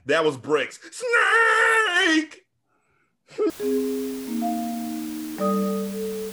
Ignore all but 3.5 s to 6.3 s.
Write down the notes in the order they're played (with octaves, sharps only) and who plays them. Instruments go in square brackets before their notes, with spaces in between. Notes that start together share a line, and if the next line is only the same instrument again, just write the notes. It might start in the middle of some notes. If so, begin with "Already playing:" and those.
[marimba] C4 G#4
[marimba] A#3 [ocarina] D#4
[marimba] F5
[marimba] G3 D5 D#6 [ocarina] A4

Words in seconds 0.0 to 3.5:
That was Bricks. Snake.